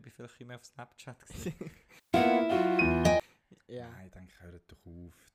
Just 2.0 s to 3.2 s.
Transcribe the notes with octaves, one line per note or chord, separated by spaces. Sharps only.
A#3 B3 E4 F4 F#5
F#3 F4 F#4 F5
E2 D#7
D#5 G5 G#5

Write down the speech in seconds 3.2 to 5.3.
Ja. Nein, ich denke, hört doch auf.